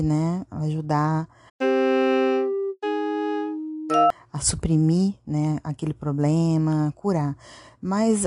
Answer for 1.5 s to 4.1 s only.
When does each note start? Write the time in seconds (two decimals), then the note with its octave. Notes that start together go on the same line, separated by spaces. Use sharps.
1.61 C4 G4
2.83 D#4 G#4
3.90 D#3 F5 E6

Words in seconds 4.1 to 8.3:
a suprimir, né, aquele problema, curar. Mas